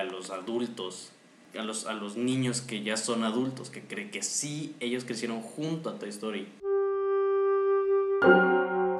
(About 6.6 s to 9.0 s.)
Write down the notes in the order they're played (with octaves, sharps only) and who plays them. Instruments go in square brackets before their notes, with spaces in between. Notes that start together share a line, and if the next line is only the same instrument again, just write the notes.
[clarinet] G4
[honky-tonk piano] F#3 C4 F6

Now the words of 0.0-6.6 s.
a los adultos, a los, a los niños que ya son adultos, que creen que sí, ellos crecieron junto a Toy Story,